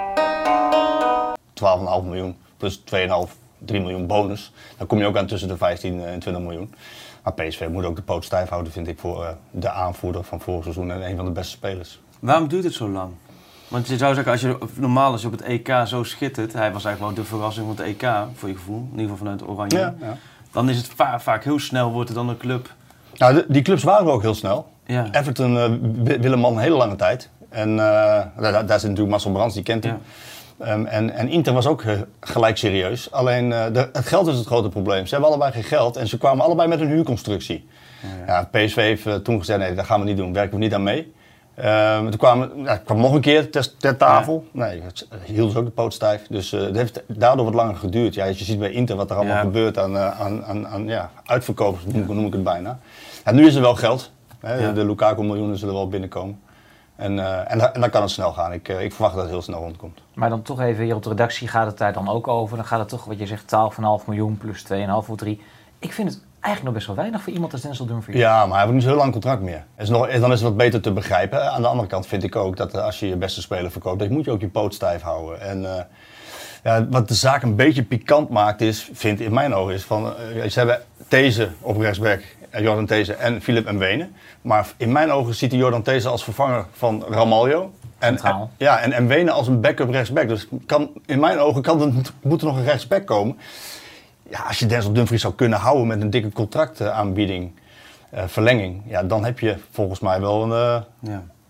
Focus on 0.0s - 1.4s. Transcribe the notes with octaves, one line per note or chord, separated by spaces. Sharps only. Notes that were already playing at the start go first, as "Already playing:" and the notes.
Already playing: G3
D#4
D3
D#4
B3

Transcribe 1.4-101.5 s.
12,5 miljoen plus 2,5, 3 miljoen bonus. Dan kom je ook aan tussen de 15 en 20 miljoen. Maar PSV moet ook de poot stijf houden, vind ik, voor uh, de aanvoerder van vorig seizoen en een van de beste spelers. Waarom duurt het zo lang? Want je zou zeggen, als je normaal als je op het EK zo schittert, hij was eigenlijk wel de verrassing van het EK, voor je gevoel, in ieder geval vanuit Oranje. Ja, ja. Dan is het va vaak heel snel, wordt het dan een club. Nou, die clubs waren ook heel snel. Ja. Everton uh, wil een man een hele lange tijd. En uh, daar, daar, zit natuurlijk Marcel Brands, die kent hem. Um, en, en, Inter was ook uh, gelijk serieus. Alleen uh, de, het geld is het grote probleem. Ze hebben allebei geen geld en ze kwamen allebei met een huurconstructie. Ja, ja. PSV heeft toen gezegd: nee, dat gaan we niet doen, werken we niet aan mee. Um, toen kwam, ja, kwam nog een keer ter, ter tafel. Nee, het hield ze ook de poot stijf. Dus het heeft daardoor wat langer geduurd. Ja, als je ziet bij Inter wat er allemaal gebeurt aan, aan, aan, aan ja, uitverkopers, noem, noem ik het bijna. nu is er wel geld. Hè, de Lukaku-miljoenen zullen wel binnenkomen. En, uh, en, da en, dan kan het snel gaan. Ik, uh, ik verwacht dat het heel snel rondkomt. Maar dan toch even hier op de redactie gaat het daar dan ook over. Dan gaat het toch, wat je zegt, 12,5 miljoen plus 2,5 of 3. Ik vind het eigenlijk nog best wel weinig voor iemand als Denzel Dumfries. Ja, maar hij heeft niet zo heel lang contract meer. Is nog, dan is het wat beter te begrijpen. Aan de andere kant vind ik ook dat als je je beste speler verkoopt, dan moet je ook je poot stijf houden. En, uh, ja, wat de zaak een beetje pikant maakt is, vind in mijn ogen, is van, ze hebben deze op rechtsback Jordan These en Philip Mwene. Maar in mijn ogen ziet hij Jordan These als vervanger van Ramaljo. En, en, ja, en Mwene als een backup rechtsback. Dus kan, in mijn ogen kan er, moet er nog een rechtsback komen. Ja, als je Denzel Dumfries zou kunnen houden met een dikke contractaanbieding, uh, verlenging, ja, dan heb je volgens mij wel een, uh, ja.